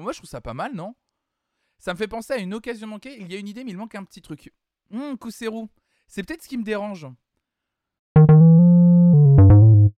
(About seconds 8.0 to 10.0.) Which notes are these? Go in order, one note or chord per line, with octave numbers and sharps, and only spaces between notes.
D#3
D#3
E3
F3
D3
C#3
G2
G#2
A2
G#2